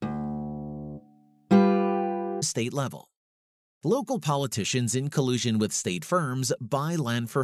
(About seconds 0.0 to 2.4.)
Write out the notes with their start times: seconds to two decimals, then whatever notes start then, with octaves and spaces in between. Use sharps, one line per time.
0.02 D2
1.51 G3 F4 G4 B4